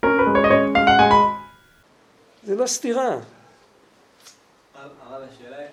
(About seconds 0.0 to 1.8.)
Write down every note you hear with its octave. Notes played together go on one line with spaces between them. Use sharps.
C#4 A#4
B4
G#3
C#5
D#5
C#4 C#5
G#3 F5
F#5
G#3 G#5
B5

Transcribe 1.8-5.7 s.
זה לא סתירה. הרב, השאלה